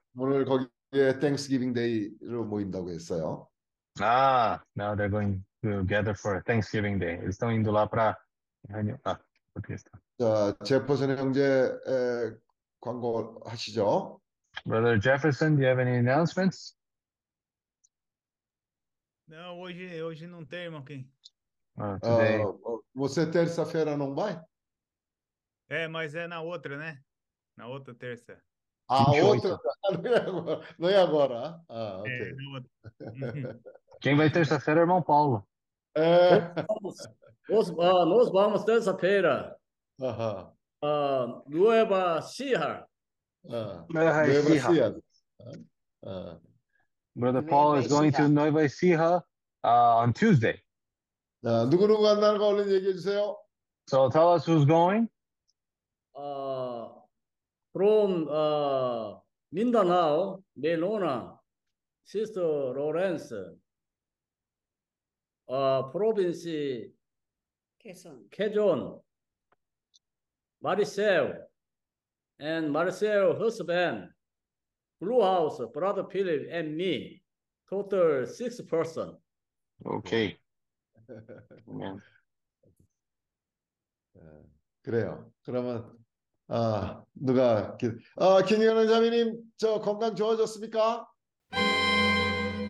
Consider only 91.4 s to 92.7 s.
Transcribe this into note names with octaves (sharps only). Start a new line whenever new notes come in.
F#2 G#3 B4 G5 C6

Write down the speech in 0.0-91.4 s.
오늘 거기에 Thanksgiving Day로 모인다고 했어요. Ah, now they're going to gather for Thanksgiving Day. Estão indo lá para ah, porque está. 자, 제퍼슨 형제 에, 광고 하시죠. Brother Jefferson, do you have any announcements? Não, hoje, hoje não tem, irmão. Quem? Uh, você terça-feira não vai? É, mas é na outra, né? Na outra terça. Ah, 28. outra, não é agora. Não é agora. Ah, É, ok. na outra. Uhum. quem vai terça-feira é irmão Paulo. É, Nós, ah, nós vamos terça-feira. aham, ah, Nueva Ecija. ah. Nueva. Ah, Brother Paul is going to. Nueva Ecija uh, on Tuesday. 자, 누구누구 간다는 거 얼른 얘기해 주세요. So tell us who's going. uh, from uh, Mindanao, Melona, Sister Lawrence, uh, province Quezon. Quezon, Maricel, and Maricel husband, Blue House, Brother Philip, and me. Total six person. Okay. 예, 그래요. 그러면 아, 누가 기, 아, 김영환 자매님 저 건강 좋아졌습니까?